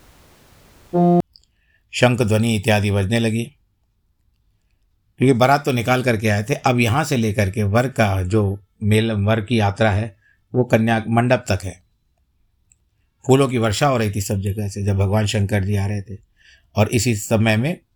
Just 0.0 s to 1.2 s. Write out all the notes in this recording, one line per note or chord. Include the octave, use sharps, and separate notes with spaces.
F3